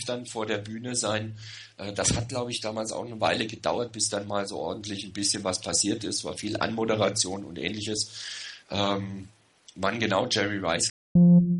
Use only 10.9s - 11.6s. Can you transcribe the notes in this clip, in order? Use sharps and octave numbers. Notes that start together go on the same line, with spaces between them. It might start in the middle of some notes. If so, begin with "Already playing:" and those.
F3